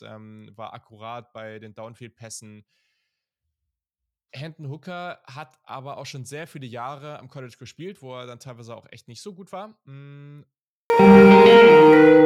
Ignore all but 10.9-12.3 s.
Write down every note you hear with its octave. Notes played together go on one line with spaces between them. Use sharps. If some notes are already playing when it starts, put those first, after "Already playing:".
Already playing: A#4
G3
G3
G#3
A#3
D#3
B4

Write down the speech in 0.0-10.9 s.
Ähm, war akkurat bei den Downfield-Pässen Hendon Hooker hat aber auch schon sehr viele Jahre am College gespielt, wo er dann teilweise auch echt nicht so gut war. Mm,